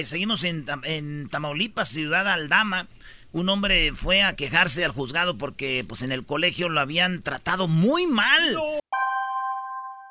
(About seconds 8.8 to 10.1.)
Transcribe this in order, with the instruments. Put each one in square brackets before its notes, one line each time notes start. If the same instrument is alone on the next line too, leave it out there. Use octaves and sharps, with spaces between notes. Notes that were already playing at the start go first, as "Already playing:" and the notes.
[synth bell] G5 C6 G6